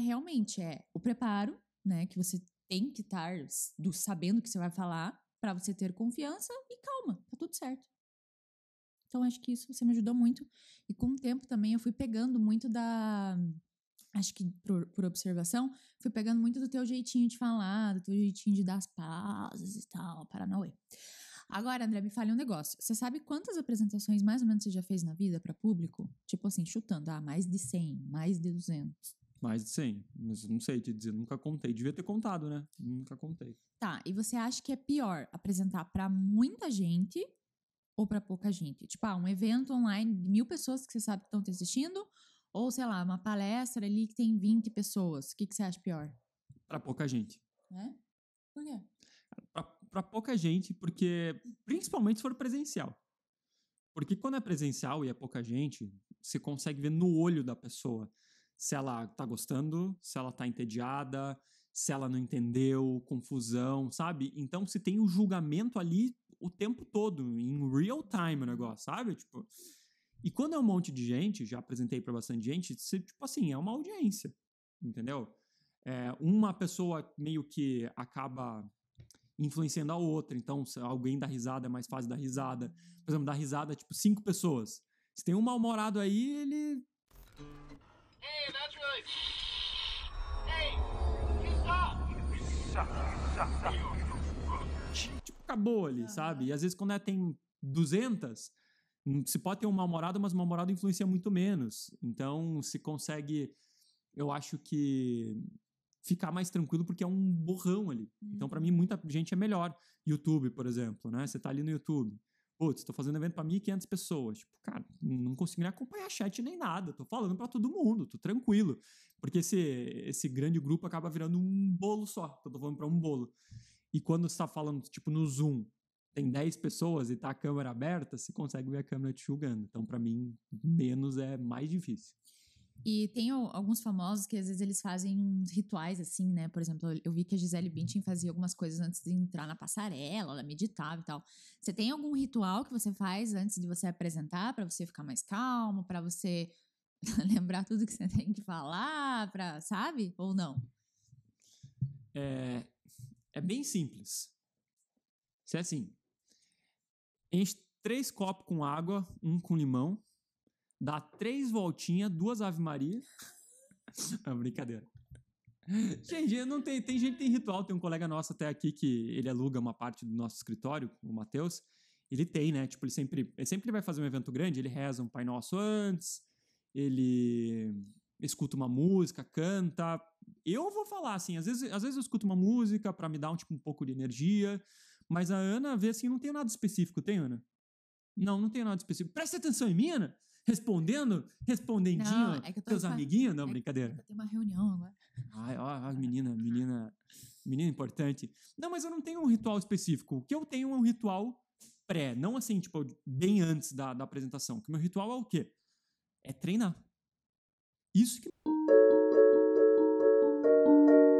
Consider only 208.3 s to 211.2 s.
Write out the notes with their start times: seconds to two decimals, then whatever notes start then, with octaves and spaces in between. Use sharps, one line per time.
208.46 D#4
208.68 F#4 A4 C#5
208.90 D#4
209.12 F#4 A4 C#5
209.33 D#4
209.55 F#4 A4 C#5
209.78 D#4
210.00 F#4 A4 C#5
210.22 D4
210.44 F#4 A#4 D#5
210.66 D4
210.88 F#4 A#4 D#5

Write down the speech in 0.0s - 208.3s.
realmente é o preparo, né? Que você tem que estar do, sabendo que você vai falar para você ter confiança e calma, tá tudo certo. Então acho que isso você me ajudou muito e com o tempo também eu fui pegando muito da acho que por, por observação, fui pegando muito do teu jeitinho de falar, do teu jeitinho de dar as pausas e tal, Paranauê. Agora, André, me fale um negócio. Você sabe quantas apresentações mais ou menos você já fez na vida para público? Tipo assim, chutando, ah, mais de 100, mais de 200. Mais de 100, mas não sei te dizer, nunca contei. Devia ter contado, né? Nunca contei. Tá, e você acha que é pior apresentar pra muita gente ou pra pouca gente? Tipo, ah, um evento online de mil pessoas que você sabe que estão te assistindo, Ou, sei lá, uma palestra ali que tem 20 pessoas. O que, que você acha pior? Pra pouca gente. É? Por quê? Pra pouca gente, porque. Principalmente se for presencial. Porque quando é presencial e é pouca gente, você consegue ver no olho da pessoa se ela tá gostando, se ela tá entediada, se ela não entendeu, confusão, sabe? Então se tem o julgamento ali o tempo todo, em real time o negócio, sabe? Tipo. E quando é um monte de gente, já apresentei pra bastante gente, você, tipo assim, é uma audiência, entendeu? É, uma pessoa meio que acaba influenciando a outra. Então, se alguém dá risada, é mais fácil dar risada. Por exemplo, dar risada, tipo, cinco pessoas. Se tem um mal-humorado aí, ele. Hey, that's. Hey, stop. Tipo, acabou ali, sabe? E às vezes, quando é, tem 200, hum, se pode ter um mal-humorado, mas o mal-humorado influencia muito menos. Então, se consegue. Eu acho que ficar mais tranquilo porque é um borrão ali. Então, pra mim, muita gente é melhor. YouTube, por exemplo, né? Você tá ali no YouTube. Putz, tô fazendo evento pra 1.500 pessoas. Tipo, cara, não consigo nem acompanhar chat nem nada. Tô falando pra todo mundo, tô tranquilo. Porque esse, esse grande grupo acaba virando um bolo só. Eu tô falando pra um bolo. E quando você tá falando, tipo, no Zoom, tem 10 pessoas e tá a câmera aberta, você consegue ver a câmera te julgando. Então, pra mim, menos é mais difícil. E tem al- alguns famosos que às vezes eles fazem uns rituais assim, né? Por exemplo, eu vi que a Gisele Bündchen fazia algumas coisas antes de entrar na passarela, ela meditava e tal. Você tem algum ritual que você faz antes de você apresentar pra você ficar mais calmo, pra você lembrar tudo que você tem que falar, para, sabe? Ou não? É, é bem simples. Se é assim, enche três copos com água, um com limão, dá três voltinhas, duas Ave Maria. Não, brincadeira. Gente, não tem, tem gente que tem ritual. Tem um colega nosso até aqui que ele aluga uma parte do nosso escritório, o Matheus. Ele tem, né? Tipo, ele sempre, ele sempre vai fazer um evento grande, ele reza um Pai Nosso antes, ele escuta uma música, canta. Eu vou falar assim, às vezes, às vezes eu escuto uma música pra me dar um, tipo, um pouco de energia, mas a Ana vê assim, não tem nada específico, tem, Ana? Não, não tem nada específico. Presta atenção em mim, Ana. Respondendo, respondendinho, Não, é que teus amiguinhos, não, é brincadeira. Tenho uma reunião agora. Ai, ó, menina, menina, menina importante. Não, mas eu não tenho um ritual específico. O que eu tenho é um ritual pré, não assim, tipo, bem antes da, da apresentação. Que o meu ritual é o quê? É treinar. Isso que